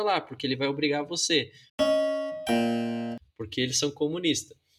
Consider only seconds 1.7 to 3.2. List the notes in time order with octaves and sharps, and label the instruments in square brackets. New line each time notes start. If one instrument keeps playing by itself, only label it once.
[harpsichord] C#4 [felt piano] D#5
[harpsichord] A#2 G5